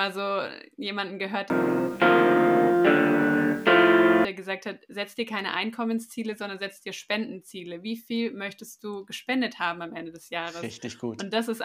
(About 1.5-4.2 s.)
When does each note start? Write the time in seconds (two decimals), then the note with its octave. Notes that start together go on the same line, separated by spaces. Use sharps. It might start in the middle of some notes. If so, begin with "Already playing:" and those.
Already playing: C2 C3 D#3 F3 D#4
2.02 D2 C3 D#3 F3 A#3 F4
2.85 D#2 D3 G3
3.67 A2 F3 A3 F4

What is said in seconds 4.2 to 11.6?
der gesagt hat, setz dir keine Einkommensziele, sondern setz dir Spendenziele. Wie viel möchtest du gespendet haben am Ende des Jahres? Richtig gut. Und das ist